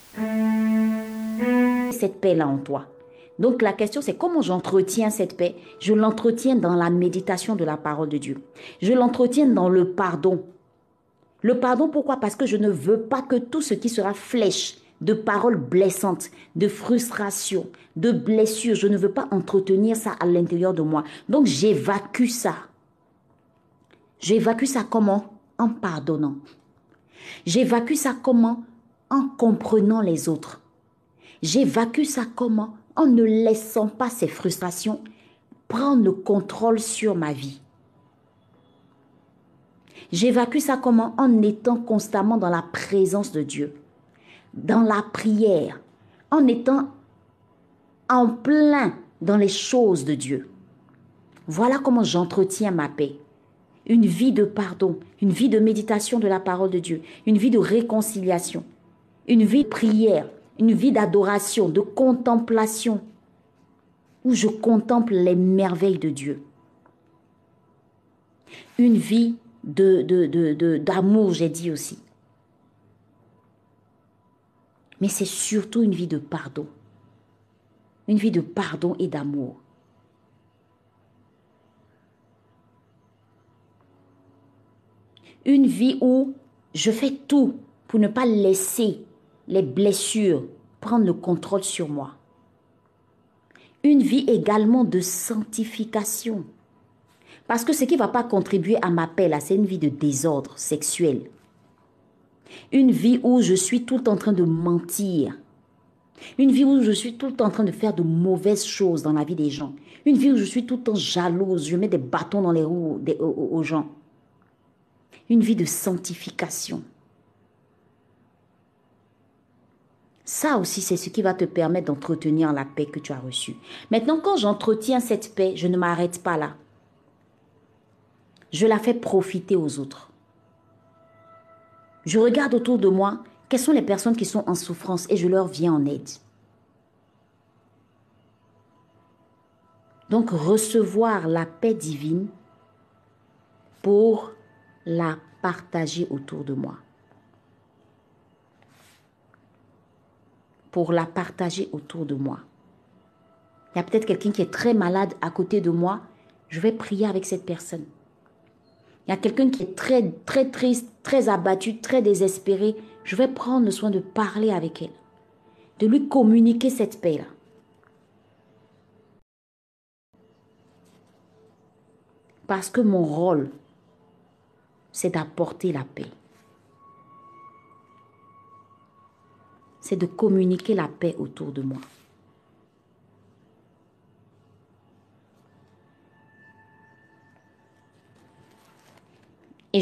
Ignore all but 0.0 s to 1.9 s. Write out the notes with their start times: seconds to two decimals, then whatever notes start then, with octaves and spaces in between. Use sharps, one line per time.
0.17 A3
1.39 B3